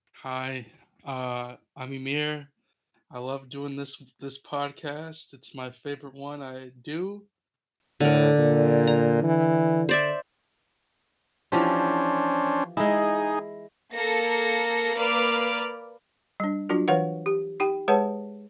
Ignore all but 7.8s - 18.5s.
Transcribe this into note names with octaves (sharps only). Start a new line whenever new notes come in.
A2 D3 A#4
A#2
A#5
E3
C5 D5 E5
E3 F3 C#4 D4 G4 C5
G#3 D#4 E4 G#4
A#3 A4 A#6 C#7
A#3 B4 D5 D6 F6
G3 D4
F#3 D4 F4 F#4 A#4
E3 A#4 B4 C#5 F5 F#5
G4
D#4 G4 G5
G#3 G#4 B4 C#5 F#5 A5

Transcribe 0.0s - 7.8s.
Hi, uh, I'm Emir. I love doing this this podcast. It's my favorite one I do,